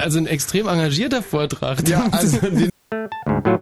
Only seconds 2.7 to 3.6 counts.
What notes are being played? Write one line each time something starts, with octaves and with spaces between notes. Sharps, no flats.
A3
A5
D2 G#2
A2 F#3 F4